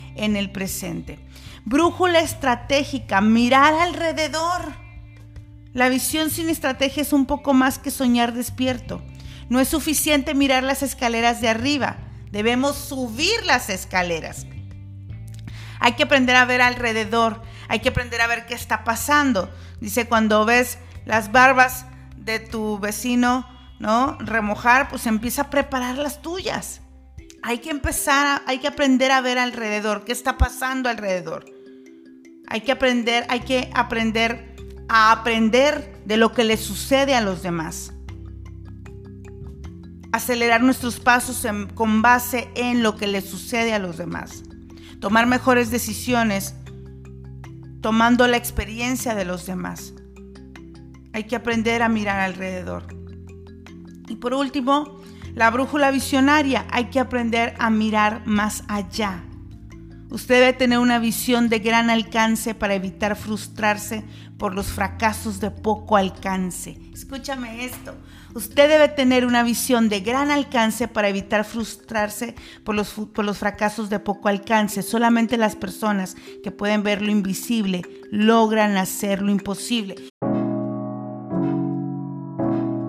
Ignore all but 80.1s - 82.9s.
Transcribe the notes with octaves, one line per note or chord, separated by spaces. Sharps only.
B2 G#3 C#4 E4
C#3 F#3 E4
B2 G#3 C#4 E4